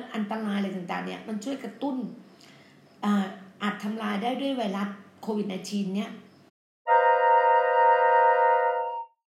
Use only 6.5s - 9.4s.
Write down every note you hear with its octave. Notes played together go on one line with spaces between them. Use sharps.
B4 C5 D#5 F5 A#5